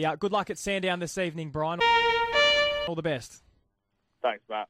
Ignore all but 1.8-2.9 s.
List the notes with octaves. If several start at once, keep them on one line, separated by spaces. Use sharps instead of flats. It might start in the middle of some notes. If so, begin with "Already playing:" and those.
Already playing: A#4
D5